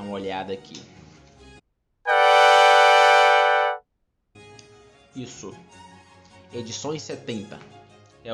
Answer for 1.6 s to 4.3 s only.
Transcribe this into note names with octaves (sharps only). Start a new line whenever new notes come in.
A4 B4 D5 F#5 G5